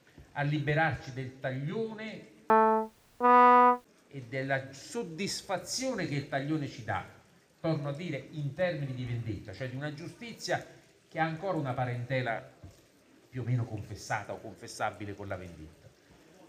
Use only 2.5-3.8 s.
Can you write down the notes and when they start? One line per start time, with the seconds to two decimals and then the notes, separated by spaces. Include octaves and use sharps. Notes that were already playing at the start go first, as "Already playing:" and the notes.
Already playing: A3
3.22 B3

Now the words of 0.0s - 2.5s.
a liberarci del taglione